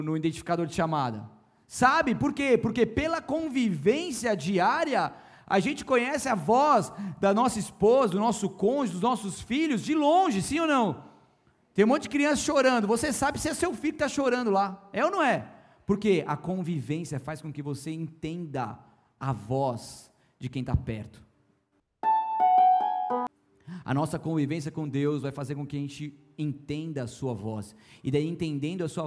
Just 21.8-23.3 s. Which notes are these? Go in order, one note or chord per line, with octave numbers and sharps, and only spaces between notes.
A5
F#5
G5
G#5
B3